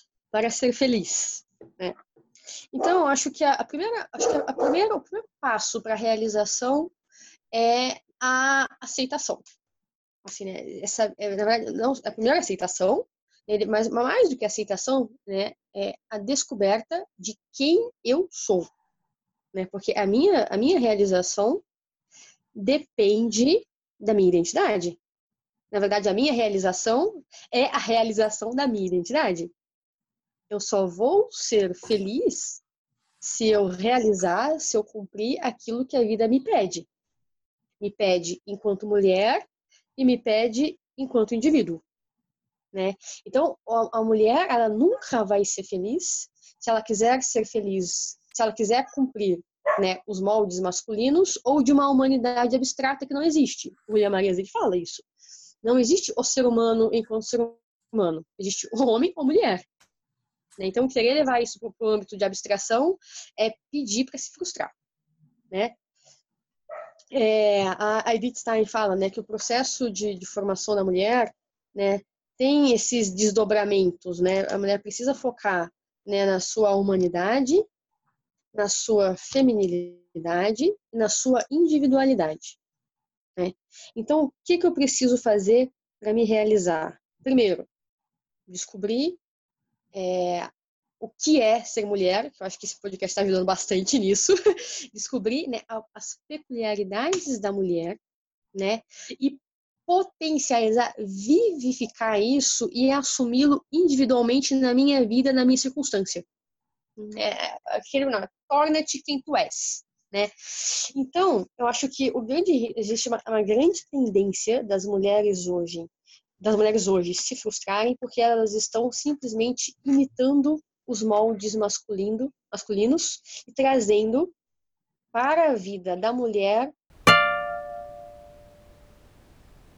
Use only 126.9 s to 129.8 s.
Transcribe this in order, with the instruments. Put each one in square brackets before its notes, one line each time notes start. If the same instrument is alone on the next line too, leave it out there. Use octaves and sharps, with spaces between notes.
[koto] D5 F5